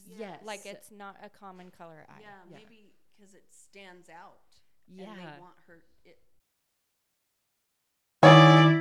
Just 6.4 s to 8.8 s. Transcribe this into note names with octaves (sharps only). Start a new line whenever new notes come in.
D#3 E4 F#4 G#4 C#5 D5